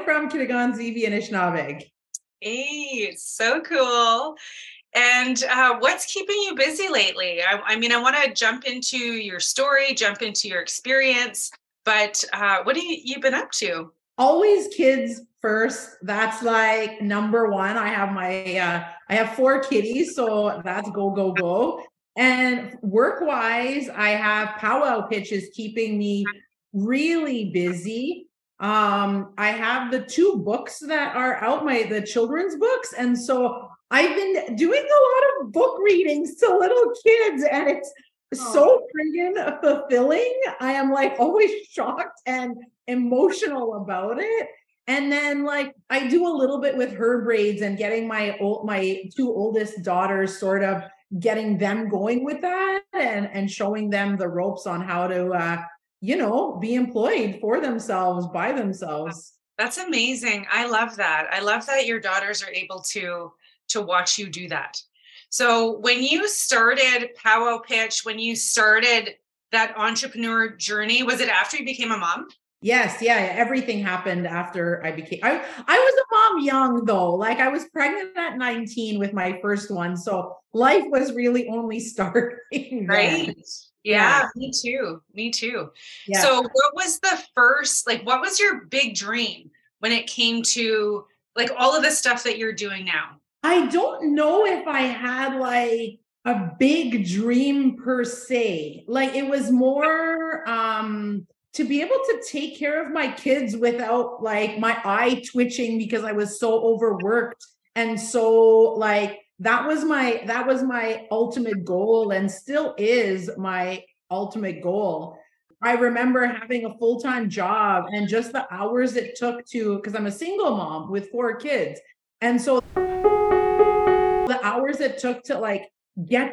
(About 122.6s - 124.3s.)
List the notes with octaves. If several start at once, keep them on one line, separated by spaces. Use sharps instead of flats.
F#4
G#4
F#4
G#4
F#4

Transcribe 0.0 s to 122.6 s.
from Kitigan Zibi and Anishinaabe. Hey, so cool. And uh, what's keeping you busy lately? I, I mean, I want to jump into your story, jump into your experience, but uh, what have you, been up to? Always kids first. That's like number one. I have my uh, I have four kitties, so that's go go go. And work wise, I have powwow pitches keeping me really busy. Um, I have the two books that are out, my the children's books, and so I've been doing a lot of book readings to little kids, and it's oh. so friggin' fulfilling. I am like always shocked and emotional about it. And then like I do a little bit with her braids and getting my old my two oldest daughters sort of getting them going with that and and showing them the ropes on how to uh you know be employed for themselves by themselves. That's amazing. I love that. I love that your daughters are able to to watch you do that. So when you started Powwow Pitch, when you started that entrepreneur journey, was it after you became a mom? Yes, yeah, everything happened after I became I I was a mom young though. Like I was pregnant at 19 with my first one. So life was really only starting. Right. Yeah, yeah, me too. Me too. Yeah. So what was the first like what was your big dream when it came to like all of the stuff that you're doing now? I don't know if I had like a big dream per se. Like it was more um to be able to take care of my kids without like my eye twitching because I was so overworked and so like that was my that was my ultimate goal and still is my ultimate goal. I remember having a full-time job and just the hours it took to because I'm a single mom with four kids. And so